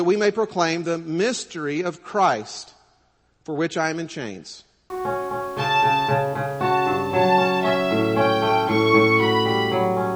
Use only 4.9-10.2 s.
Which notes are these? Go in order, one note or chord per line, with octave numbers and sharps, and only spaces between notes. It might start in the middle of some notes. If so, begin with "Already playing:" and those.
Already playing: F#4
C#4
C#4
C#3 A5
C#3
C#3
C#3
F#4 A5
G2
F#3 A5
C#4
C#4 E5
A2
C#4 G5
A3
A2 C#6
A2
F#4 B5
G3
F#3
C#4